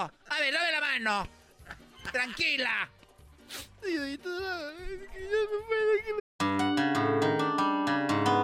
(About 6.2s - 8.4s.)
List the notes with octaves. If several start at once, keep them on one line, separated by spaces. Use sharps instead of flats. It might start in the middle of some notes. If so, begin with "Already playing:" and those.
G2
F#5
C#3
A2
D#3
D4
G3
C#3
G#2
B3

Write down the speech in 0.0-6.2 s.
A ver, dame la mano. Tranquila. Señorita Laura, es que yo no